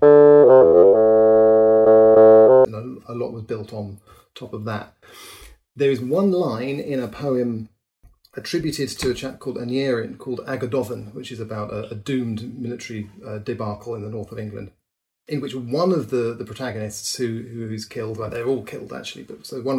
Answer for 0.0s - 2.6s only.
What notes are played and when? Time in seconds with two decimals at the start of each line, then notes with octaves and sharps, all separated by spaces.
0.02 D3
0.44 B2
0.49 C3
0.62 E2
0.73 F2
0.83 G2
0.94 A2
1.85 A2
2.16 A2
2.48 C3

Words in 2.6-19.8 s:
and a, a, lot was built on top of that. There is one line in a poem attributed to a chap called Aneurin called Y Gododdin, which is about a, a doomed military uh, debacle in the north of England, in which one of the, the protagonists who who is killed, well, they're all killed actually, but so one